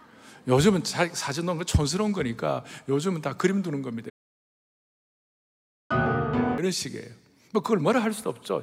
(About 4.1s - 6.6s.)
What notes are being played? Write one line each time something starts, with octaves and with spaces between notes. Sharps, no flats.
E1 D#2 B2 E5 D#6 F#6
D3 A#3
A1 B3